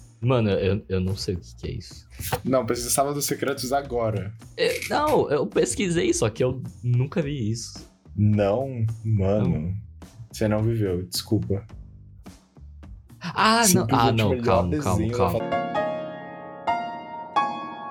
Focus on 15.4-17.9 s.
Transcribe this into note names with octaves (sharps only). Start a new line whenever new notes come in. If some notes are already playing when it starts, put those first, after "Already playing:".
Already playing: C#3 F3 A#3 C#5 F5
C#5 F5
D#5 G#5
F5 A#5
G#5 C#6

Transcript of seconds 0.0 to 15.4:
Mano, eu, eu não sei o que, que é isso. Não, pesquisa Sábados Secretos agora. É, não, eu pesquisei, só que eu nunca vi isso. Não, mano. Você não viveu, desculpa. Ah, não. Simplesmente Ah, o não, calma, calma, calma.